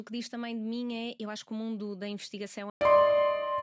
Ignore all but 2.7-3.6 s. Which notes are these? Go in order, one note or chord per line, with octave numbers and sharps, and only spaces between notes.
D5 D#5 C6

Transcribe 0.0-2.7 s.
que diz também de mim é: eu acho que o mundo da investigação